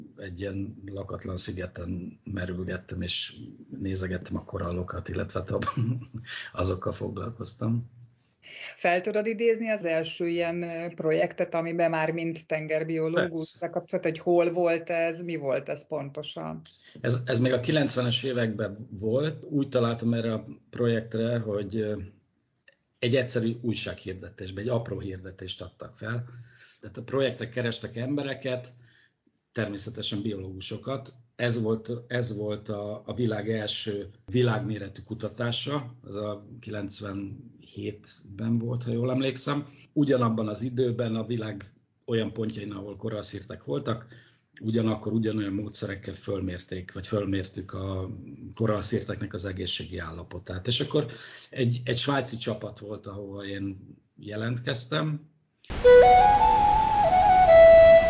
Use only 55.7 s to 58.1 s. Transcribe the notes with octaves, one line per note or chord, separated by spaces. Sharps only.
B4
F#5
G#5
A5
G#5
A5
G#5
E5
F#5
G#5
F#5
E5